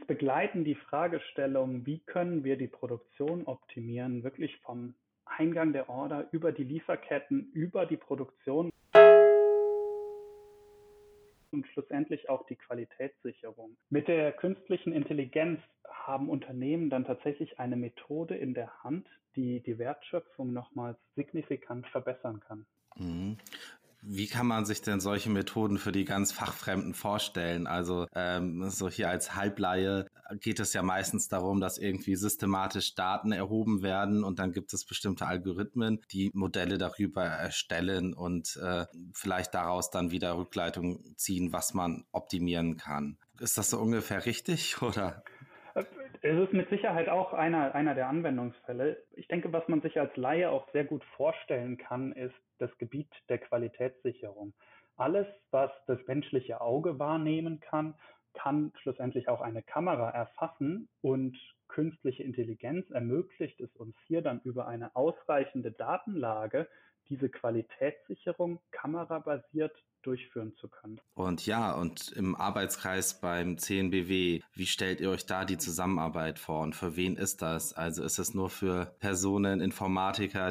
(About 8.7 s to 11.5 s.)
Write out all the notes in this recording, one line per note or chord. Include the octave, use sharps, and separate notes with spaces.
G#4 E5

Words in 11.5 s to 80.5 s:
und schlussendlich auch die Qualitätssicherung. Mit der künstlichen Intelligenz haben Unternehmen dann tatsächlich eine Methode in der Hand, die die Wertschöpfung nochmals signifikant verbessern kann. Mhm. Wie kann man sich denn solche Methoden für die ganz Fachfremden vorstellen? Also ähm, so hier als Halbleihe geht es ja meistens darum, dass irgendwie systematisch Daten erhoben werden und dann gibt es bestimmte Algorithmen, die Modelle darüber erstellen und äh, vielleicht daraus dann wieder Rückleitung ziehen, was man optimieren kann. Ist das so ungefähr richtig oder? Es ist mit Sicherheit auch einer, einer der Anwendungsfälle. Ich denke, was man sich als Laie auch sehr gut vorstellen kann, ist das Gebiet der Qualitätssicherung. Alles, was das menschliche Auge wahrnehmen kann, kann schlussendlich auch eine Kamera erfassen und künstliche Intelligenz ermöglicht es uns hier dann über eine ausreichende Datenlage diese Qualitätssicherung kamerabasiert durchführen zu können. Und ja, und im Arbeitskreis beim CNBW, wie stellt ihr euch da die Zusammenarbeit vor und für wen ist das? Also ist es nur für Personen, Informatiker,